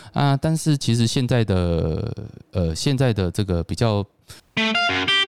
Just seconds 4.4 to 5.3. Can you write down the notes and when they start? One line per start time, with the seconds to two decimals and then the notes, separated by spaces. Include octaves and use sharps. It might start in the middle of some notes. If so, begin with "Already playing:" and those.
4.57 A3
4.75 F5
4.89 F#2
5.08 G4